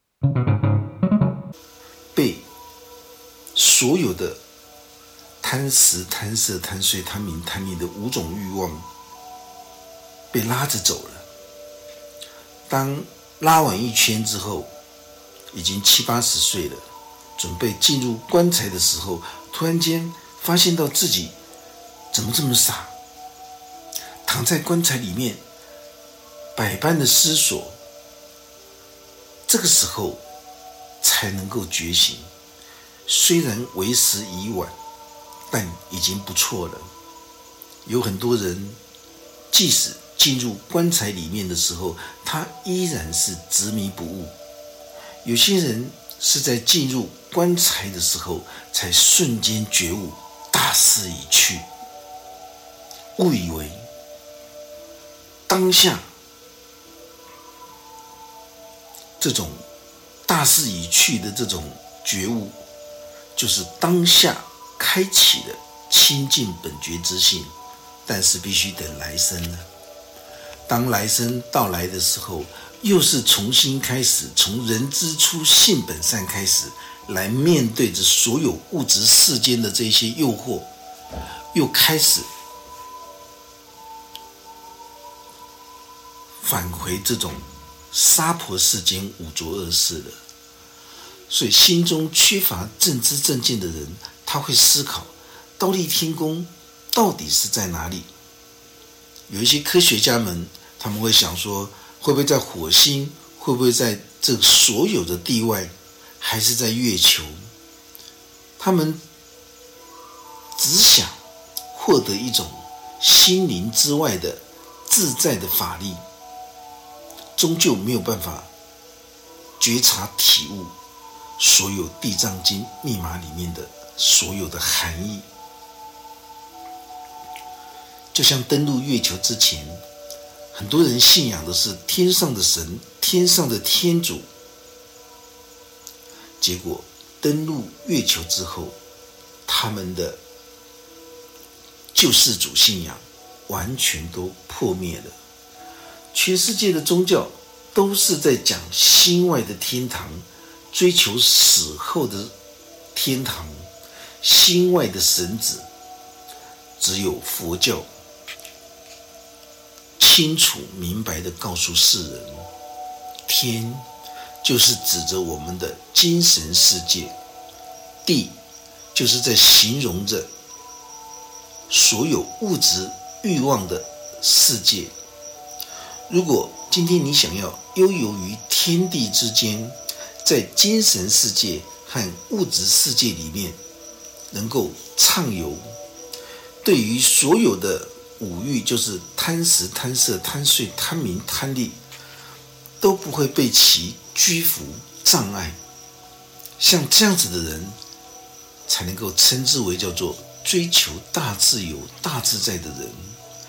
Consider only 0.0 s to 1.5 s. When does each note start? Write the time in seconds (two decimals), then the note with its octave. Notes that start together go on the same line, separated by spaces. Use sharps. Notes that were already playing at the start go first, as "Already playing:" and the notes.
0.23 C#3
0.35 B2
0.47 G#2 C#3
0.63 G#2 C#3
1.03 F#3
1.11 G#3
1.21 C#3 F#3